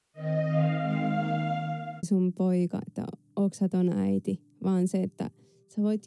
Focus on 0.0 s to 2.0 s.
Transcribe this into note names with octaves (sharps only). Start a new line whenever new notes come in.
D#3 C4 D#5
D#3 C4 F5
D#3 G#3 C4
D#3 A#3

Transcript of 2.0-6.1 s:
sun poika, että onko sä ton äiti, vaan se, että sä voit